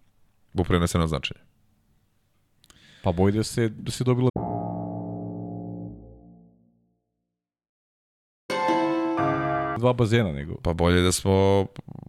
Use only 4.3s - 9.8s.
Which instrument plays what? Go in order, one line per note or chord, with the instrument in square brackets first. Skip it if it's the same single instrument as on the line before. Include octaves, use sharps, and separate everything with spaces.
[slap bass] A#1 A2
[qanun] C5 F#5 A5
E4
[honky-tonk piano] C#2 D6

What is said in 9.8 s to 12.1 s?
dva bazena nego. Pa bolje da smo